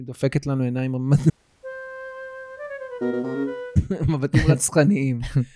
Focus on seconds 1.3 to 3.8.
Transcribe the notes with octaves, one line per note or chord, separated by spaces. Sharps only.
C5
D5
C#5
C5
B4
B2 A#4
B2
C3 A#4
C#3
B4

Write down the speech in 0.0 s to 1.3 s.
דופקת לנו עיניים